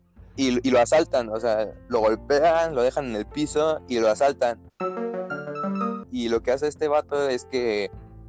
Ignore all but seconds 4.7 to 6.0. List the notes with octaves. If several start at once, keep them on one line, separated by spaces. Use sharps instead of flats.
F#3 E6
A#3
F#3
D3 F6
D3
E6
G3
E6
A#3 D#6